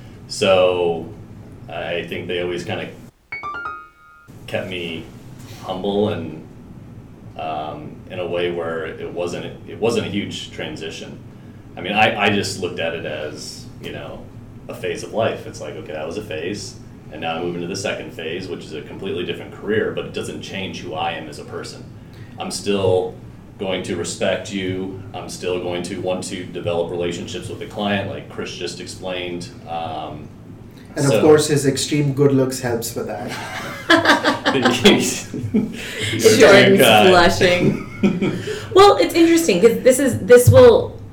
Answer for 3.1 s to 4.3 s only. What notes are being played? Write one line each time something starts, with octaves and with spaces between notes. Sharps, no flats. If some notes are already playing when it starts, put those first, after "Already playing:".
C#7
D6
F6
D#6